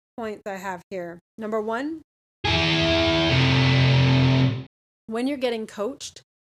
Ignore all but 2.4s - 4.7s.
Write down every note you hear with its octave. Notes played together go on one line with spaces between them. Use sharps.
E4 G#4
C3 A3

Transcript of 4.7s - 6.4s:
when you're getting coached,